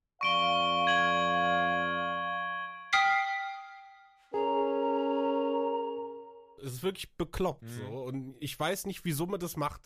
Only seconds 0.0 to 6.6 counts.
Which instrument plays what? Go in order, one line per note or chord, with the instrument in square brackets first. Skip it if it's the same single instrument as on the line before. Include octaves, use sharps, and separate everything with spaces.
[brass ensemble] F2 D5 F5 [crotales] C#6 D7 G7
[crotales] G#6 F#7
[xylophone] G5 D#6 F6 B6 C7
[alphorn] C#4 [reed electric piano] G#4 [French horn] A#4 [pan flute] A#5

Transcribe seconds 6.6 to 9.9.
Es ist wirklich bekloppt, so. Und ich weiß nicht, wieso man das macht.